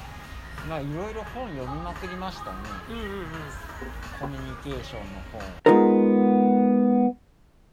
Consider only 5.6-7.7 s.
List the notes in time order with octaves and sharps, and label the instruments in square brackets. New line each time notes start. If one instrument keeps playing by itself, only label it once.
[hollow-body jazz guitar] G#3 A#3 B3 D#4 F4 A#4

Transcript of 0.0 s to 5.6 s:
まあいろいろ本読みまくりましたね。うんうんうん。コミュニケーションの本を。